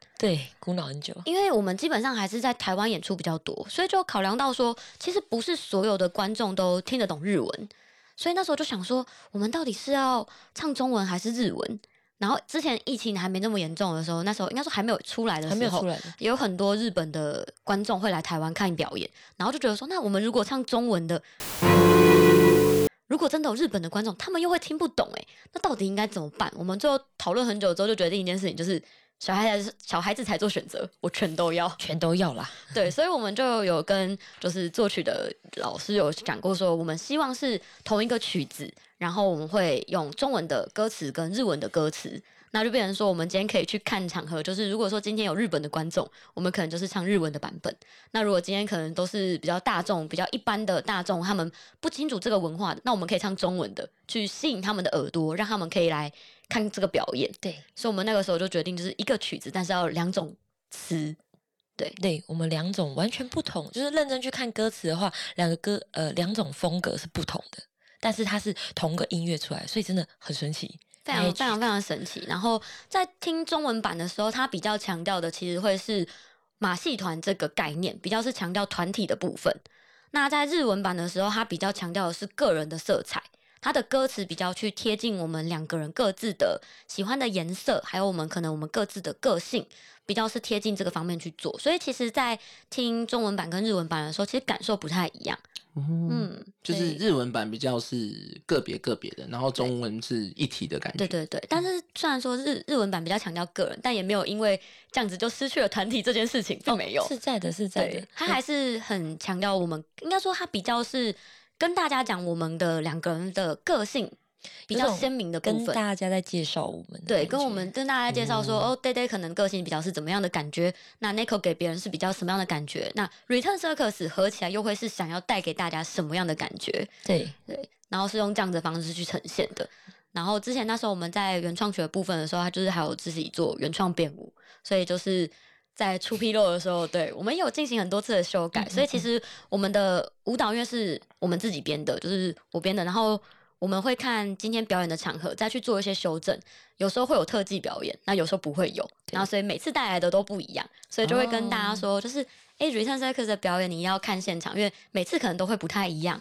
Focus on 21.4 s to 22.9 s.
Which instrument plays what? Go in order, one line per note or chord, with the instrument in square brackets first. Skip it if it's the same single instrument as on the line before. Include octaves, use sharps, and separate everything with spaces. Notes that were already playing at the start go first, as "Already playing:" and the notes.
[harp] G1 C4 [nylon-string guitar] F3 [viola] F#4 B4